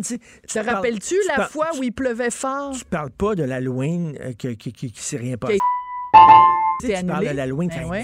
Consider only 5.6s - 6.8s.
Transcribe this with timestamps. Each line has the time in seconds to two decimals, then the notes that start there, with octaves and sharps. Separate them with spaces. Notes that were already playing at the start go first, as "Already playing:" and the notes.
Already playing: B5
6.14 A5 C6
6.28 A5 C6